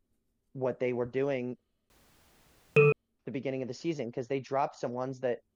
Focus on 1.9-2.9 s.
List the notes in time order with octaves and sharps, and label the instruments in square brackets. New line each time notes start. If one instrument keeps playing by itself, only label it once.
[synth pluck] D3 [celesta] A4 D#7 E7